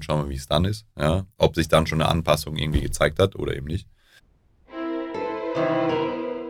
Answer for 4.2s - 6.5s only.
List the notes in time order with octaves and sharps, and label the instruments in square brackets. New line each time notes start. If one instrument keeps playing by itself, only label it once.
[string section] C4 E4 A#4
[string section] E4 B4 C5 [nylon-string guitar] A4
[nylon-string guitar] C3 D#3 E3
B3 A#4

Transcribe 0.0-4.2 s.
schauen mal, wie es dann ist. Ja, ob sich dann schon eine Anpassung irgendwie gezeigt hat oder eben nicht.